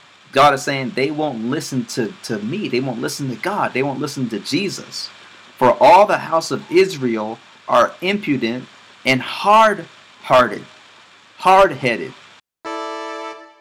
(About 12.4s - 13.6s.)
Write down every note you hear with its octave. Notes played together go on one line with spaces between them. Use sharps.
E4 A4 D5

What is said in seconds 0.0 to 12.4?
God is saying they won't listen to, to me. They won't listen to God. They won't listen to Jesus. For all the house of Israel are impudent and hard hearted, hard headed,